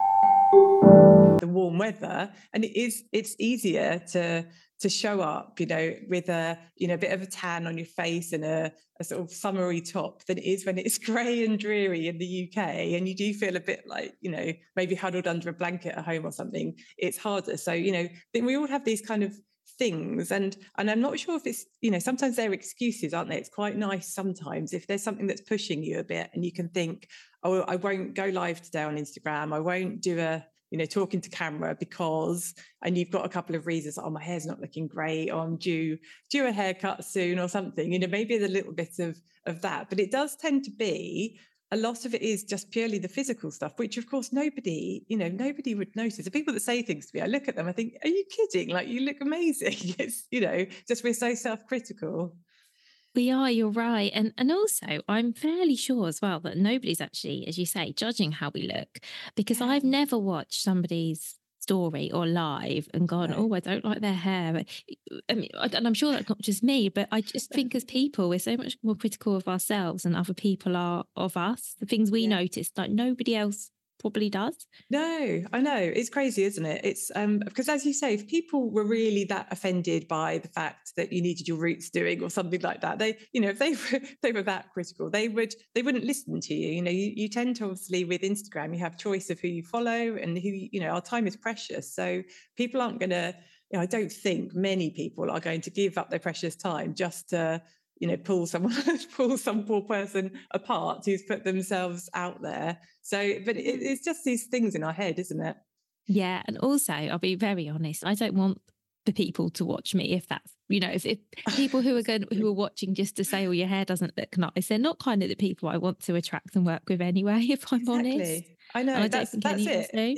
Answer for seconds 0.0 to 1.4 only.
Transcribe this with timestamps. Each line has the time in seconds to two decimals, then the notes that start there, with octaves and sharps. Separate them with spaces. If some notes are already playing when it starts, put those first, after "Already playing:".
Already playing: G5 A5
0.23 G5
0.53 G4
0.82 G2 E3 A3 D4